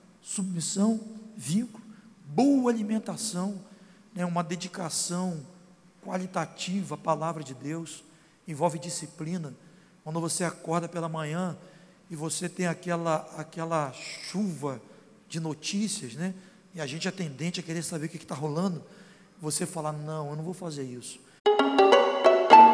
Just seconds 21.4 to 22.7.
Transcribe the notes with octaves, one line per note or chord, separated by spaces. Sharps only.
G#4
C#4
G4 D5
B4 C#5
F#4 E5
A#3 E4 A5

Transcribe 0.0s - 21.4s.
submissão, vínculo, boa alimentação, né, uma dedicação qualitativa à palavra de Deus, envolve disciplina. Quando você acorda pela manhã e você tem aquela, aquela chuva de notícias, né? E a gente é tendente a querer saber o que está rolando. Você falar, não, eu não vou fazer isso.